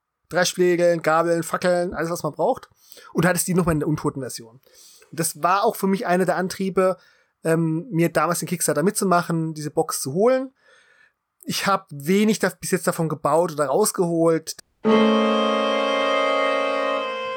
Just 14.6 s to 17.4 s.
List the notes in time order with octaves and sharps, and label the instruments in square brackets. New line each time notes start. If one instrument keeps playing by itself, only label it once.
[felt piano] A3 [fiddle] A#3 C5 [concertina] C#4 D#5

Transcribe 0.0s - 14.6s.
Dreschflegeln, Gabeln, Fackeln, alles was man braucht. Und hattest die nochmal in der untoten Version. Und das war auch für mich einer der Antriebe, ähm, mir damals den Kickstarter mitzumachen, diese Box zu holen ich habe wenig da, bis jetzt davon gebaut oder rausgeholt.